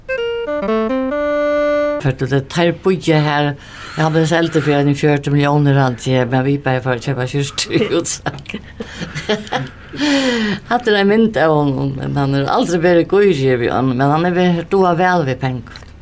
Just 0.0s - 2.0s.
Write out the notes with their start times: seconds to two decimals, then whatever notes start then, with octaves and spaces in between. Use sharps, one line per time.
0.09 C5
0.18 A#4
0.47 D4
0.62 G3
0.68 A3
0.89 C4
1.11 D4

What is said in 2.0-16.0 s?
For det tar bøye her. Jeg har blitt selv til för en 40 millioner alltid. men vi bara för att köpa kyrstutsak. Hade det mynt av honom, men han er aldri bara gojig i honom, men han er väl doa vel ved penger.